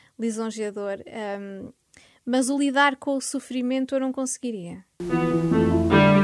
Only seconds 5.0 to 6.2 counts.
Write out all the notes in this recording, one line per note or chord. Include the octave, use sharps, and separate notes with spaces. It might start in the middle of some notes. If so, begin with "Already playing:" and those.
Already playing: F3
E3 B3
E3
F2 A3
E4
D3 G3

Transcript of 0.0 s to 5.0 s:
lisonjeador. ahm, mas o lidar com o sofrimento eu não conseguiria.